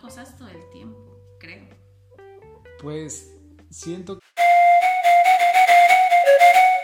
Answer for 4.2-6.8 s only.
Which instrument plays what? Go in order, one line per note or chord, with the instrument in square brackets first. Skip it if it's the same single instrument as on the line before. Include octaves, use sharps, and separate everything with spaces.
[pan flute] F5
F#5
F5
F#5
F5
F#5
F5
F#5
F5
C#5
F5
F#5